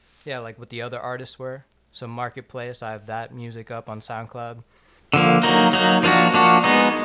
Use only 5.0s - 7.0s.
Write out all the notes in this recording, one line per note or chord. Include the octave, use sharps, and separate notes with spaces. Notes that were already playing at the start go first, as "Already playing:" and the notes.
D3 F3 A#3
F#3 A#3 D#4
F#3 A#3 D#4
F3 A#3 D4 F#4
F3 A#3 D4 F#4
G#3 B3 D#4